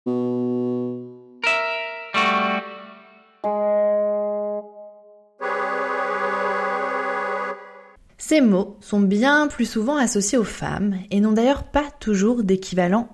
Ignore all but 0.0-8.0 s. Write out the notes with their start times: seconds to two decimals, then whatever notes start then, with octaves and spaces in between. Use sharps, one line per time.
0.07 B2
1.44 A#4 E5
2.14 G3 A3 F#4
3.44 G#3
5.41 G3 C4 G4 G#4 B4 C#5